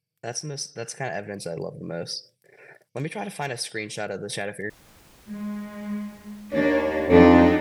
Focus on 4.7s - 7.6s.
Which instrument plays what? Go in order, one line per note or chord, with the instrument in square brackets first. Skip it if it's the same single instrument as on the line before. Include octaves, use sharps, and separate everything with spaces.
[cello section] G#3
[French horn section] D#2 C#5 [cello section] A#3 D4
[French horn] F2 [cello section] F#3 D4 D#4 [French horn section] A4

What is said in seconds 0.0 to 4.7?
that's the most that's kind of evidence I love the most. Let me try to find a screenshot of the shadow figure.